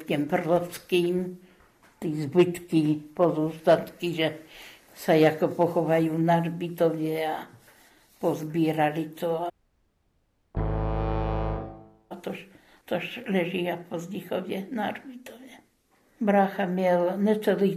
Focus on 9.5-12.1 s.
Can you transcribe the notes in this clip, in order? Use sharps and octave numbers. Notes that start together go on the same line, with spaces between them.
G#1 A2